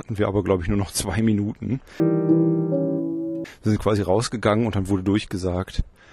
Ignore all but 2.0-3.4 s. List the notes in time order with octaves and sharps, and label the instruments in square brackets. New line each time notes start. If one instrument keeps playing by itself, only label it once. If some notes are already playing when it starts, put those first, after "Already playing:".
Already playing: [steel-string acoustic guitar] D#3 G3 [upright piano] E3
[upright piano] E3
C#4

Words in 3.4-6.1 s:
Wir sind quasi rausgegangen und dann wurde durchgesagt,